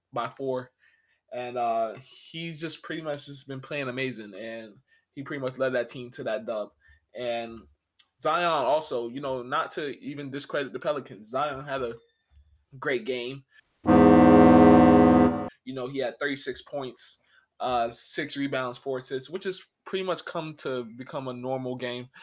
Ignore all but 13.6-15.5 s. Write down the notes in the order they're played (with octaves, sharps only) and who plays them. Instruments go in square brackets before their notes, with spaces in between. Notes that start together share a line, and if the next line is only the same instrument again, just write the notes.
[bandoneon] E2 G#2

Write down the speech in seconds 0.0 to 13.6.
by four. And uh he's just pretty much just been playing amazing. And he pretty much led that team to that dub. And Zion also, you know, not to even discredit the Pelicans, Zion had a great game.